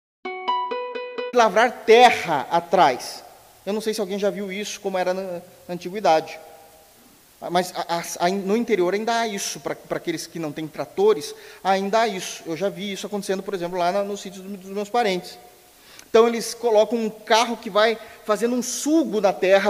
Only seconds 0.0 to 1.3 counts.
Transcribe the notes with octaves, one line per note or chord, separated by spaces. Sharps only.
F#4
B5
B4
B4
B4